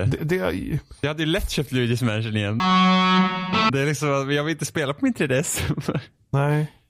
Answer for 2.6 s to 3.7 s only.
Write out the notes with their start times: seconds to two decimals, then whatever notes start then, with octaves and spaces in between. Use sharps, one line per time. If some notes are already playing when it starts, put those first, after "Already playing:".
Already playing: F#3
3.55 A3